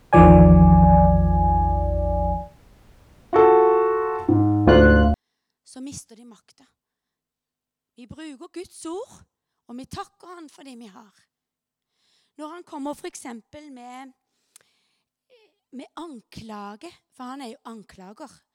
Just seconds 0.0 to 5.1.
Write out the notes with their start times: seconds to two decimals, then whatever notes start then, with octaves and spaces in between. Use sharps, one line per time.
0.13 A1 E2 D#3 F3 D5 G#5
3.33 F4 F#4 A4
4.28 G#2
4.67 D2 F4 F#6